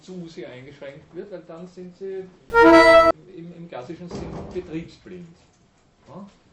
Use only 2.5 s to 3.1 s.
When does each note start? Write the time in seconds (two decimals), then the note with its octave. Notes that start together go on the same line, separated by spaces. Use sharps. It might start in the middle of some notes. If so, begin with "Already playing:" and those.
2.54 A#4
2.63 E4
2.72 E5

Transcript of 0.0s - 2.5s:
zu sehr eingeschränkt wird, weil dann sind sie